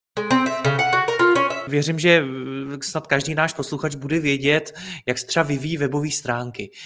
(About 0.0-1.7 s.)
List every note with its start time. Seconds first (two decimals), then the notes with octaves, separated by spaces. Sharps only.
0.17 G#3
0.31 C4
0.46 E5
0.65 C#3
0.79 F#5
0.93 F#4
1.08 A#4
1.19 F4
1.36 C#4
1.50 E5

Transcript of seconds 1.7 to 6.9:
věřím, že snad každý náš posluchač bude vědět, jak se třeba vyvíjí webové stránky.